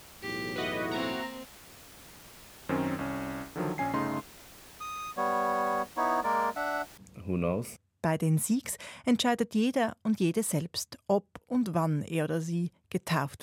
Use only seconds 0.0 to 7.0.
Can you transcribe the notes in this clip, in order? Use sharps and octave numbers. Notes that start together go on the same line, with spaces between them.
B1 E2 A2 G4
E4 F#4 B4 D#5
A#3 C4 A#5
F#2 D#3 C4 C#4
C2 C#4
D3 D#3 F3 F#3
A#1 C#4 G#5 C7
G1 C#3 A3 D#4 A4 C6
D#6
G3 B3 C#5
B3 D#4 E4 C#5
G#3 A#3 A#4 D5
D4 E5 F#5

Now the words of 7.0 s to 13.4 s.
Who knows? Bei den Siegs entscheidet jeder und jede selbst, ob und wann er oder sie getauft